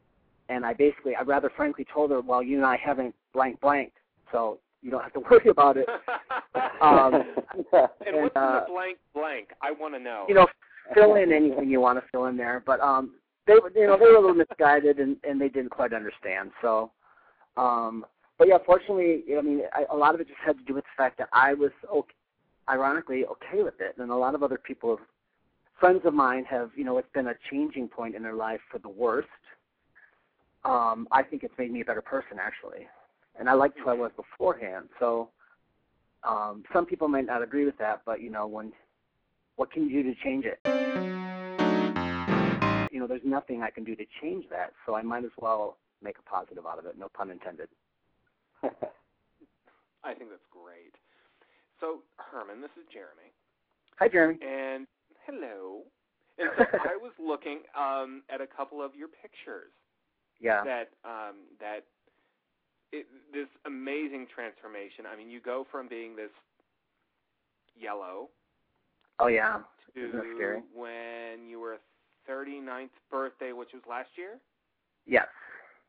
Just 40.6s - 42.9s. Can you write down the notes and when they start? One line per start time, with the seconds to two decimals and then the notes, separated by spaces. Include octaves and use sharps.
40.65 C4 C#4 C5 D5
40.96 F#3
41.58 F#3 A3 D4 D#4 F#4
41.96 F2
42.28 A1 A2 C3 D#3 F3 G3
42.62 A1 G3 D#4 C6 D#7